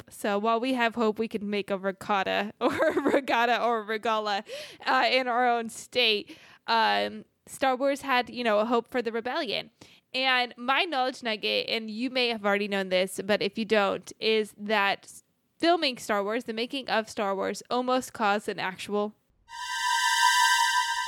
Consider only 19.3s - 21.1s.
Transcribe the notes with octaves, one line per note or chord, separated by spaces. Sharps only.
A#5 B5 G6 A6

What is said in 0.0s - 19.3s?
So while we have hope, we can make a ricotta or a regatta or a regala uh, in our own state. Um, Star Wars had, you know, a hope for the rebellion. And my knowledge nugget, and you may have already known this, but if you don't, is that filming Star Wars, the making of Star Wars, almost caused an actual